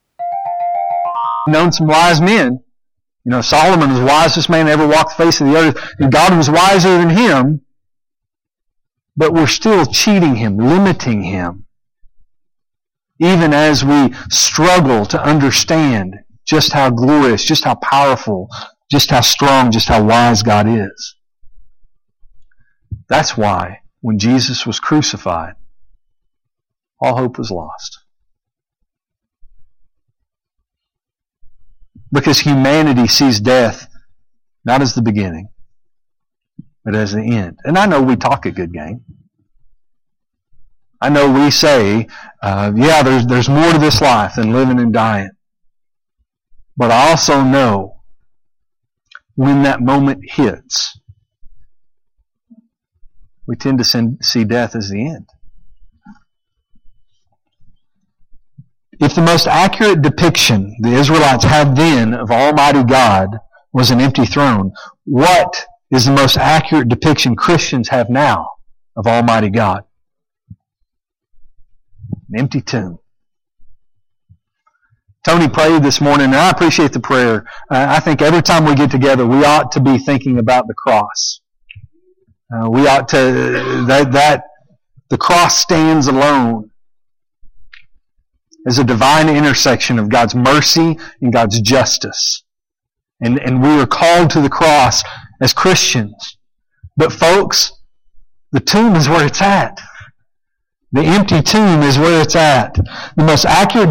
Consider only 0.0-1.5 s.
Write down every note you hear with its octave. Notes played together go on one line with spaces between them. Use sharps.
F5
G5
F5 A5
F5 A5
D#5 G5
F5 A5
A5 C6
A#5 D6
C6 D#6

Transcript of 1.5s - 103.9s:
known some wise men. You know, Solomon was the wisest man ever walked the face of the earth, and God was wiser than him, but we're still cheating him, limiting him, even as we struggle to understand just how glorious, just how powerful, just how strong, just how wise God is. That's why when Jesus was crucified, all hope was lost. Because humanity sees death not as the beginning, but as the end. And I know we talk a good game. I know we say, uh, yeah, there's, there's more to this life than living and dying. But I also know when that moment hits, we tend to send, see death as the end. If the most accurate depiction the Israelites had then of Almighty God was an empty throne, what is the most accurate depiction Christians have now of Almighty God? An empty tomb. Tony prayed this morning, and I appreciate the prayer. Uh, I think every time we get together, we ought to be thinking about the cross. Uh, we ought to, that, that, the cross stands alone as a divine intersection of God's mercy and God's justice. And, and we are called to the cross as Christians. But folks, the tomb is where it's at. The empty tomb is where it's at. The most accurate